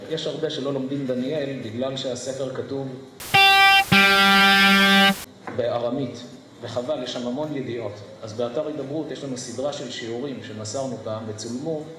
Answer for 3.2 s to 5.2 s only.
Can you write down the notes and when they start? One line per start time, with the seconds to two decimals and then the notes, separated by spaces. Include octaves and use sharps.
3.35 G4
3.92 G3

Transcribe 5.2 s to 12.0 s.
בארמית, וחבל, יש שם המון ידיעות. אז באתר הידברות יש לנו סדרה של שיעורים שמסרנו פעם וצולמו